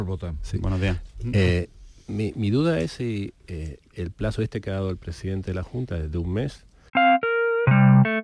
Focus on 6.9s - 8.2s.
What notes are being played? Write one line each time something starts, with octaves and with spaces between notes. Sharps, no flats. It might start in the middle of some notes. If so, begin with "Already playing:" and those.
C4 F5
A#4
C3 G3
A3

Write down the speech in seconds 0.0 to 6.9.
Barbota. Sí. Buenos días. Eh, mi, mi duda es si eh, el plazo este que ha dado el presidente de la Junta de un mes